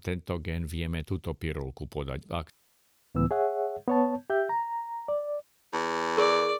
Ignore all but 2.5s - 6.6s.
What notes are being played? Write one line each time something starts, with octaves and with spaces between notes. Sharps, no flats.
C#2 A2 E3 B3 E6
G#4 C#5 E5 F#5
B3 C#5 A5
G4 E5 G6
A#5
D5
E2
G#4 A#4 D5 C#6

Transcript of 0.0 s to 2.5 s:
tento gen, vieme túto pirulku podať. Ak